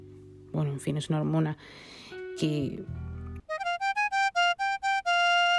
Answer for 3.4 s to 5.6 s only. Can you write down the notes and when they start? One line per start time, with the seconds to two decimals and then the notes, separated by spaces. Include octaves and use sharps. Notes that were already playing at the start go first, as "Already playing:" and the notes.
3.49 D#5
3.59 G5
3.64 F5
3.80 G5
3.96 G#5
4.11 G5
4.35 F5
4.59 G5
4.82 G5
5.05 F5